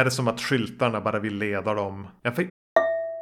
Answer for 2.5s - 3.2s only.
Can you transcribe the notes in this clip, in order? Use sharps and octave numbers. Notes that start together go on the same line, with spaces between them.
E5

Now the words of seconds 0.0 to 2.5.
det som att skyltarna bara vill leda dem. Jag,